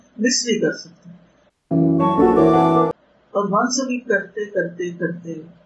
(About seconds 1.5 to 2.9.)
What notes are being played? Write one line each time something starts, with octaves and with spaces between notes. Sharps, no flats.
F#2 E3
F#3 C#5 A5 C#6
A#1 B3 C#4 D4 F#4 A4
E3 A#4 C5 C#5 D6
C4 D4 F#5 G#5
A#4 B4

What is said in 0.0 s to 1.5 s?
مس نہیں کر سکتی۔